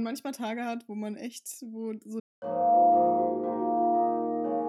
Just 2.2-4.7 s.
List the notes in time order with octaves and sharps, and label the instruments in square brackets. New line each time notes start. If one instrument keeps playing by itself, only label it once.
[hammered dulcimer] G#2 F3 A#3 [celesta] C#5
[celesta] B4
F4
[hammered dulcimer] G#2 F3 A#3 [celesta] F4
[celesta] F4
F#4
[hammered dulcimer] D#3 A#3 D#4 [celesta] F#4
[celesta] F4
F4
[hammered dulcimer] D#3 A#3 D#4
[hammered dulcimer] C#3 G#3 C#4 [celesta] C#5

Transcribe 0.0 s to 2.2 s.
manchmal Tage hat, wo man echt, wo so